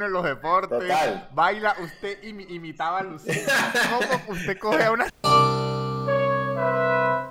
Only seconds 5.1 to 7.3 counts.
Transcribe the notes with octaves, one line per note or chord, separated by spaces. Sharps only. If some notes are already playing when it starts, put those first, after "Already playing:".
C2 D4 D5
C#5
B4 C5 E5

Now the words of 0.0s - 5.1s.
en los deportes. Total. Baila, usted imi- imitaba a Lucía. ¿Cómo usted coge a una